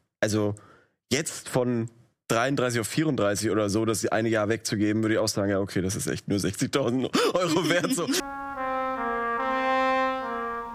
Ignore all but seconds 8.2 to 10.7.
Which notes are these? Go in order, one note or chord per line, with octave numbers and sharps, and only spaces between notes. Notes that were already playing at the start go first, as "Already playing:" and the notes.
Already playing: C#4
C4
A#3
C4
A#3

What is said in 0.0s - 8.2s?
also jetzt von 33 auf 34 oder so, das eine Jahr wegzugeben, würde ich auch sagen, ja, okay, das ist echt nur 60.000 Euro wert, so.